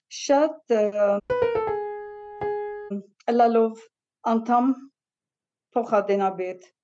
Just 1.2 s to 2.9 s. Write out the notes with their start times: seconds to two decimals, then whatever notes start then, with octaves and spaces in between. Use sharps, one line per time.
1.30 B4
1.42 A#4
1.55 A4
1.67 G#4
2.41 G#4